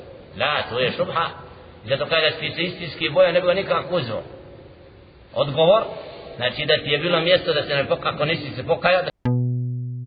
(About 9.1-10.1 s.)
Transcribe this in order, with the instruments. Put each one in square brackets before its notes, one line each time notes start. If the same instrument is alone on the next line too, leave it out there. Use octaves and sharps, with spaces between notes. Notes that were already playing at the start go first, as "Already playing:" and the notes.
[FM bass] B2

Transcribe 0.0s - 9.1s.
la to je šubha zato kaže da si se istinski boja ne bi ga nikako uzao odgovor znači da ti je bilo mjesto da se ne pokaja ako nisi se pokajao da